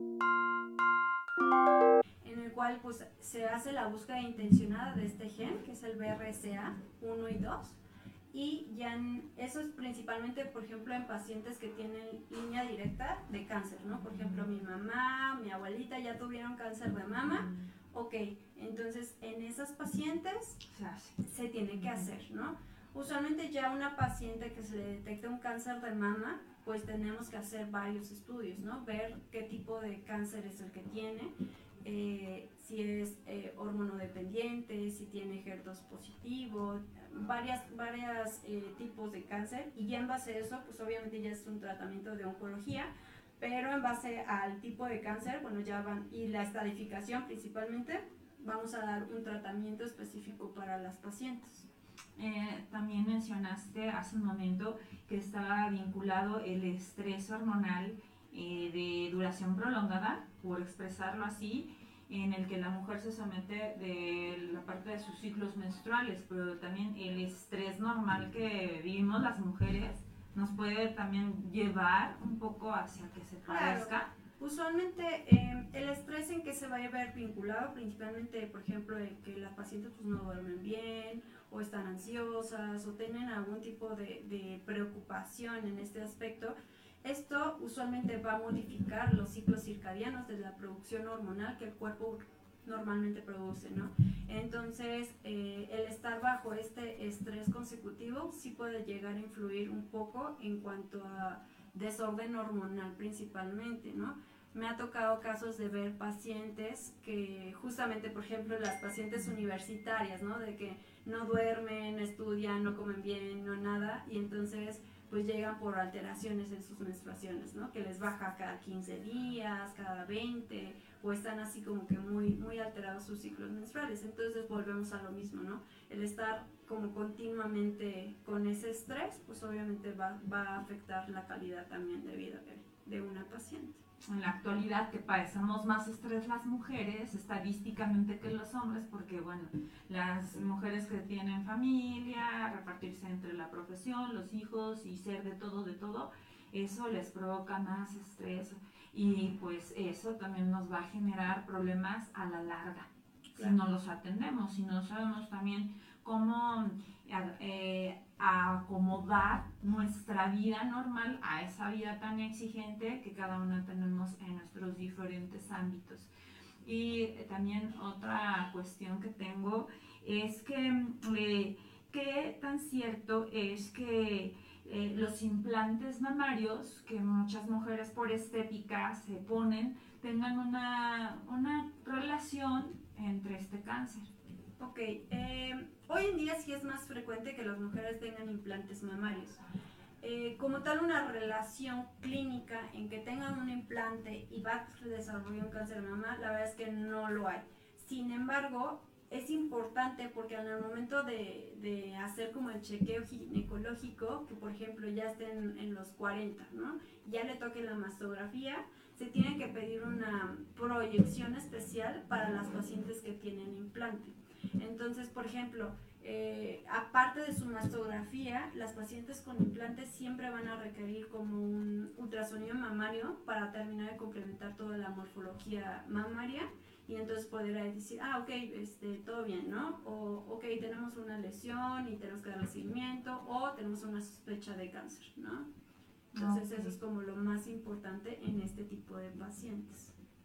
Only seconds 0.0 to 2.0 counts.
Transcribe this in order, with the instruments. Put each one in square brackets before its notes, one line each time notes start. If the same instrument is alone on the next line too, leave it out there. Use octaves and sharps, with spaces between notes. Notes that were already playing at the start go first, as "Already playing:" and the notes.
Already playing: [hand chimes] A#3 F4
C6 F6
C6 F6
F6
C4 F4 D6
G5 C6
D5 G5
A#4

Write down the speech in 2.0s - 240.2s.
en el cual pues, se hace la búsqueda intencionada de este gen, que es el BRCA 1 y 2 y ya eso es principalmente, por ejemplo, en pacientes que tienen línea directa de cáncer, ¿no? Por ejemplo, mi mamá, mi abuelita ya tuvieron cáncer de mama. Ok, entonces en esas pacientes se tiene que hacer, ¿no? Usualmente ya una paciente que se le detecta un cáncer de mama, pues tenemos que hacer varios estudios, ¿no? Ver qué tipo de cáncer es el que tiene eh, si es eh, hormonodependiente, si tiene HER2 positivo, varias, varias eh, tipos de cáncer y ya en base a eso, pues obviamente ya es un tratamiento de oncología, pero en base al tipo de cáncer, bueno, ya van, y la estadificación principalmente, vamos a dar un tratamiento específico para las pacientes. también mencionaste hace un momento que estaba vinculado el estrés hormonal eh, de duración prolongada, por expresarlo así, en el que la mujer se somete de la parte de sus ciclos menstruales, pero también el estrés normal que vivimos las mujeres nos puede también llevar un poco hacia que se parezca. Usualmente em, el estrés en que se va a ver vinculado, principalmente, por ejemplo, en que las pacientes pues, no duermen bien o están ansiosas o tienen algún tipo de, de preocupación en este aspecto, esto usualmente va a modificar los ciclos circadianos de la producción hormonal que el cuerpo normalmente produce, ¿no? Entonces, eh, el estar bajo este estrés consecutivo sí puede llegar a influir un poco en cuanto a desorden hormonal principalmente, ¿no? Me ha tocado casos de ver pacientes que justamente, por ejemplo, las pacientes universitarias, ¿no? De que no duermen, no estudian, no comen bien, no nada, y entonces pues llegan por alteraciones en sus menstruaciones, ¿no? Que les baja cada 15 días, cada 20, o están así como que muy, muy alterados sus ciclos menstruales. Entonces volvemos a lo mismo, ¿no? El estar como continuamente con ese estrés, pues obviamente va, va a afectar la calidad también de vida de una paciente en la actualidad que padecemos más estrés las mujeres estadísticamente que los hombres porque bueno las mujeres que tienen familia repartirse entre la profesión los hijos y ser de todo de todo eso les provoca más estrés y pues eso también nos va a generar problemas a la larga si no los atendemos si no sabemos también cómo eh, acomodar nuestra vida normal a esa vida tan exigente que cada una tenemos en nuestros diferentes ámbitos. Y también otra cuestión que tengo es que eh, qué tan cierto es que eh, los implantes mamarios que muchas mujeres por estética se ponen tengan una, una relación entre este cáncer. Ok, eh, hoy en día sí es más frecuente que las mujeres tengan implantes mamarios. Eh, como tal, una relación clínica en que tengan un implante y va a desarrollar un cáncer de mama, la verdad es que no lo hay. Sin embargo, es importante porque en el momento de, de, hacer como el chequeo ginecológico, que por ejemplo ya estén en los 40, ¿no? Ya le toque la mastografía, se tiene que pedir una proyección especial para las pacientes que tienen implante. Entonces, por ejemplo, eh, aparte de su mastografía, las pacientes con implantes siempre van a requerir como un ultrasonido mamario para terminar de complementar toda la morfología mamaria y entonces poder decir, ah, ok, este, todo bien, ¿no? O, ok, tenemos una lesión y tenemos que darle seguimiento, o tenemos una sospecha de cáncer, ¿no? Entonces eso es como lo más importante en este tipo de pacientes.